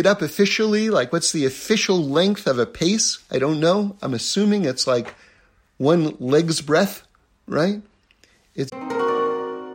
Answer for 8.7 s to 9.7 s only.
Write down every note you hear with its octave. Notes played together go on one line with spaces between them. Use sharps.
C4
D#4
A#4
F#4
D5